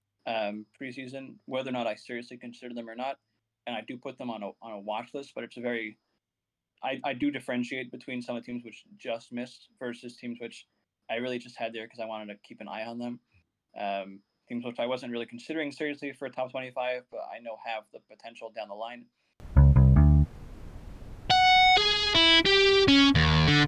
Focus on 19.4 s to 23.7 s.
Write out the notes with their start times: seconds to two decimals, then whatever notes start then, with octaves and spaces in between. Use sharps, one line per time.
19.57 C#2
19.76 C2
19.96 D2
21.31 F#5
21.77 G#4
22.14 E4
22.45 G4
22.88 C#4
23.15 D#2
23.48 D3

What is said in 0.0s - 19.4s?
um, preseason, whether or not I seriously consider them or not, and I do put them on a on a watch list. But it's a very, I, I do differentiate between some of the teams which just missed versus teams which I really just had there because I wanted to keep an eye on them. Um, teams which I wasn't really considering seriously for a top 25, but I know have the potential down the line.